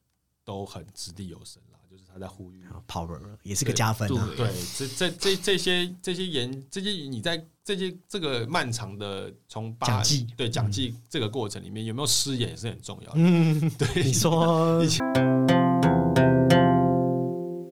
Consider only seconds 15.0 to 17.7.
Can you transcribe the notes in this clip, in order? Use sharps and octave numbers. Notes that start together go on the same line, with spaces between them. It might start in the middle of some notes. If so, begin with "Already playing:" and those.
Already playing: C4 E4
C3
F3
E2
C3
F3